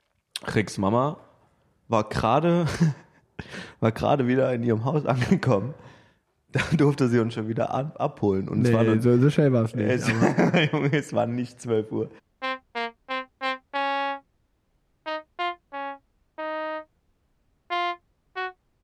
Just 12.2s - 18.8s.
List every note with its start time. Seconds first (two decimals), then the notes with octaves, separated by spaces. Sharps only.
12.43 C4
12.75 A#3
13.09 C4
13.42 C4
13.74 C#4
15.06 D#4
15.39 F4
15.73 C#4
16.39 D#4
17.71 F4
18.36 F#4